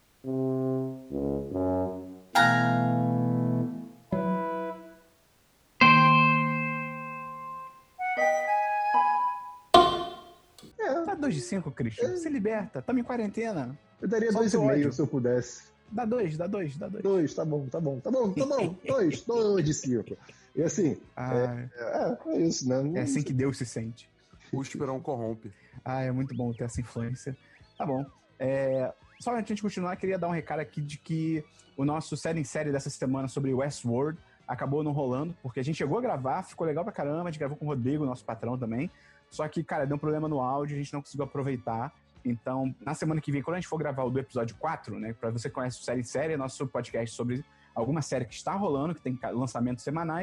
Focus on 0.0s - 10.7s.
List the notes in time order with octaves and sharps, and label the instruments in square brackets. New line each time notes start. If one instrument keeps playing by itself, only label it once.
[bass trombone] C3
C#2
F#2
[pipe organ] B2 E3 A3 [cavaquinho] F5 G#5 A#5 [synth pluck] G5 F#6
[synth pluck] F#3 [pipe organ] E4 B4
[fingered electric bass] D#3 A#3 [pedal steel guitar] C5 G5
[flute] F#5
[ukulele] D#5 G5 [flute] B6
[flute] G#5
[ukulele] B5
[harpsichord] F4